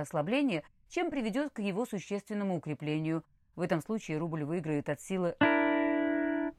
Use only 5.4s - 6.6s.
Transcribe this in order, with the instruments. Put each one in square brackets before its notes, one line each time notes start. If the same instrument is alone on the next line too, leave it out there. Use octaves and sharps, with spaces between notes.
[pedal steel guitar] D4 E4 A#4